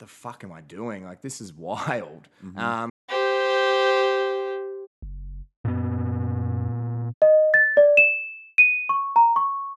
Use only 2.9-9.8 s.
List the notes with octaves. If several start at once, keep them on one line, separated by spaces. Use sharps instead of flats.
G4 C5
F#1
F#2 A#2 B3
D#5
A6
D5
E7
D#7
C#6
A#5
C#6